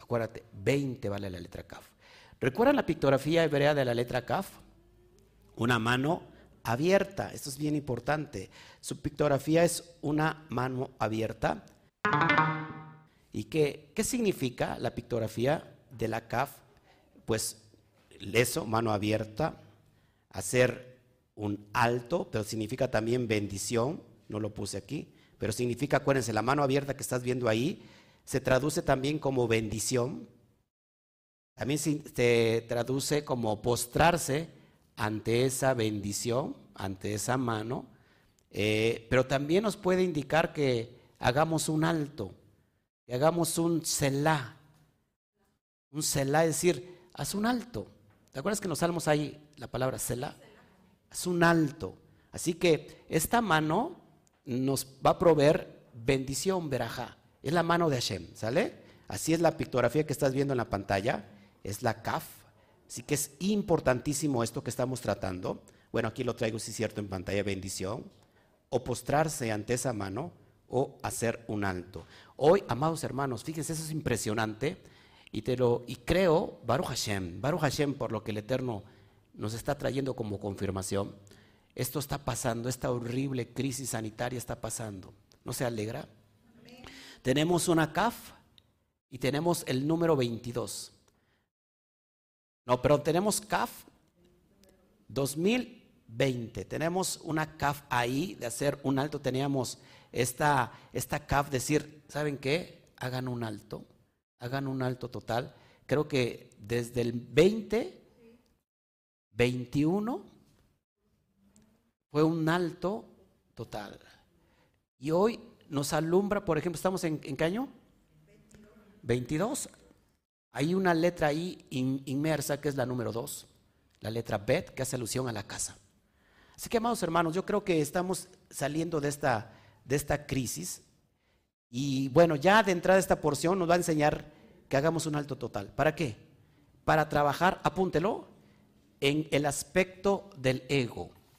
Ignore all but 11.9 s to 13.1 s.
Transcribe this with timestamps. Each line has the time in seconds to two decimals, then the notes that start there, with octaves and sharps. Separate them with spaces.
12.05 G#3
12.13 D3
12.21 E3
12.29 D4
12.38 D#3